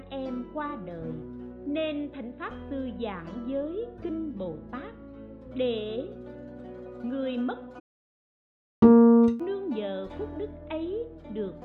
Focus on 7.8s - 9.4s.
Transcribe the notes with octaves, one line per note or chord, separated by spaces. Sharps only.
A#3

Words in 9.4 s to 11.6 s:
nương nhờ phúc đức ấy được